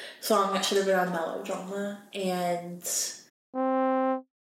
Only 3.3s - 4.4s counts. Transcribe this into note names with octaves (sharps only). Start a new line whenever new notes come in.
C4